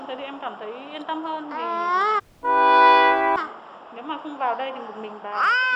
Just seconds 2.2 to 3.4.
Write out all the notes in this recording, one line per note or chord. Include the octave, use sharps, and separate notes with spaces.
C#4 E4 G4 B4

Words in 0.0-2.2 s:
Thế thì em cảm thấy yên tâm hơn vì